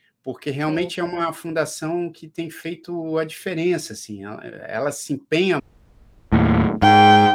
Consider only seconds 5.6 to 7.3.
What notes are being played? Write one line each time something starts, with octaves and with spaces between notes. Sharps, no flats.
D#2 A2
G#2 G5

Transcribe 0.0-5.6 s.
porque realmente é uma fundação que tem feito a diferença, assim, ela, ela se empenha